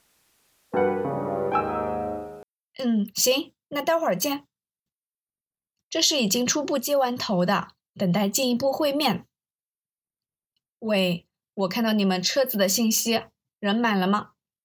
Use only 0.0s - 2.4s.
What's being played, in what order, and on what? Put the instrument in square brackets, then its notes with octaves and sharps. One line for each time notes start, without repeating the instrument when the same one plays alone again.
[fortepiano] G2 F#5 [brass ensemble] F#4 A#4 B4
[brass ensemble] C#2 G2 [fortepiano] C#3
[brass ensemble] D#2 G#2 [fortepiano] G5 G#5 E6